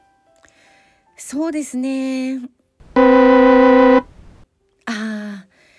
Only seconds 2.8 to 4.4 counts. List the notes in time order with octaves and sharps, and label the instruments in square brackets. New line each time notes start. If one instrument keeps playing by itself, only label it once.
[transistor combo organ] C4 B4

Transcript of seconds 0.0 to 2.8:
そうですね。